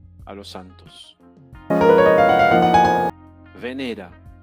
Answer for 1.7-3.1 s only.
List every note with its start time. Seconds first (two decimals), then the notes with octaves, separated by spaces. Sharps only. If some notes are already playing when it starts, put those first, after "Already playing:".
Already playing: F3 G#3 C#4 D#5
1.81 A#4
1.89 B4
1.98 C#5
2.06 D#5
2.18 F5
2.29 F#5
2.39 F5
2.51 F3 A#3 D#4 F#5
2.62 F#5
2.74 G#5
2.84 G#5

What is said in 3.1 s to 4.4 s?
Venera.